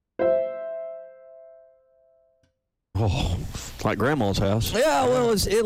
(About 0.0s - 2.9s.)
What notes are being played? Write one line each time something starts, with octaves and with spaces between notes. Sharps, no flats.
C5 E5